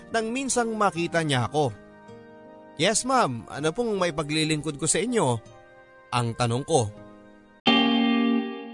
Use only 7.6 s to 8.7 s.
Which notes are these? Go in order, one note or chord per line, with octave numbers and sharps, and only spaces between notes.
A#3 C#4 G4